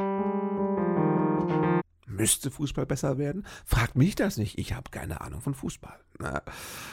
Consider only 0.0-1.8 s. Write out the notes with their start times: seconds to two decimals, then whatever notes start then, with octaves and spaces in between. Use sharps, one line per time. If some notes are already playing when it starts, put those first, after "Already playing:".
Already playing: G3
0.18 G#3
0.58 G3
0.77 F3
0.97 D#3
1.17 D#3
1.37 F3
1.50 D#3
1.63 F3